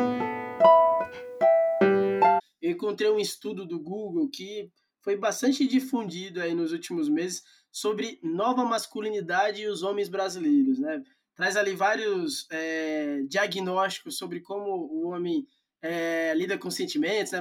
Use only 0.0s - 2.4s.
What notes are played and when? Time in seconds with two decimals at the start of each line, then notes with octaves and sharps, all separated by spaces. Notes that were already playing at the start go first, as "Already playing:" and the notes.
Already playing: B3
0.20 A4
0.60 E5 B5
1.00 B4
1.41 E5 G5
1.81 G3 B4
2.22 F5 A5